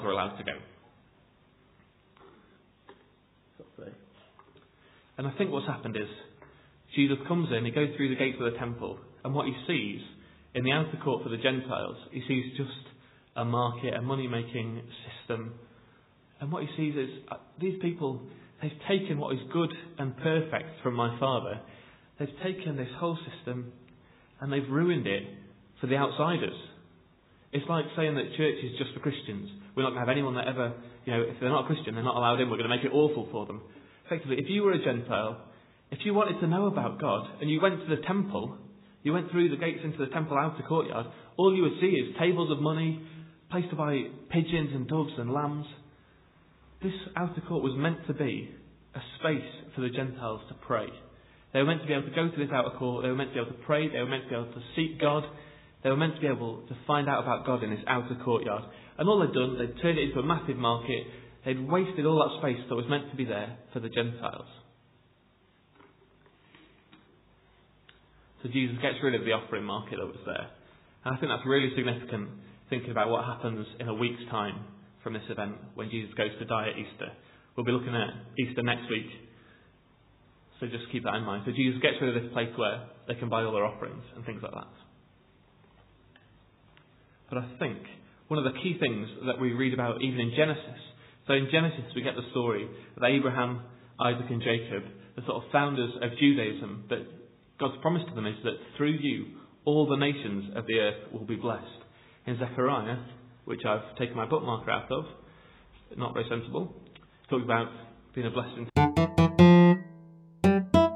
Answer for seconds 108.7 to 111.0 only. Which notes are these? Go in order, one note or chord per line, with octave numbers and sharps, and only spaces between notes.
D3
E3
E3
F3
G3
E4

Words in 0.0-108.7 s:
are allowed to go. And I think what's happened is Jesus comes in, he goes through the gates of the temple, and what he sees in the outer court for the Gentiles, he sees just a market, a money making system. And what he sees is uh, these people, they've taken what is good and perfect from my Father, they've taken this whole system and they've ruined it for the outsiders. It's like saying that church is just for Christians. We're not going to have anyone that ever, you know, if they're not a Christian, they're not allowed in. We're going to make it awful for them. Effectively, if you were a Gentile, if you wanted to know about God and you went to the temple, you went through the gates into the temple outer courtyard, all you would see is tables of money, place to buy pigeons and doves and lambs. This outer court was meant to be a space for the Gentiles to pray. They were meant to be able to go to this outer court, they were meant to be able to pray, they were meant to be able to seek God, they were meant to be able to find out about God in this outer courtyard. And all they'd done, they'd turned it into a massive market, they'd wasted all that space that was meant to be there for the Gentiles. So Jesus gets rid of the offering market that was there. And I think that's really significant thinking about what happens in a week's time from this event when Jesus goes to die at Easter. We'll be looking at Easter next week so just keep that in mind. So Jesus gets rid of this place where they can buy all their offerings and things like that. But I think one of the key things that we read about even in Genesis So in Genesis, we get the story of Abraham, Isaac, and Jacob, the sort of founders of Judaism, that God's promise to them is that through you, all the nations of the earth will be blessed. In Zechariah, which I've taken my bookmarker out of, not very sensible, talks about being a blessing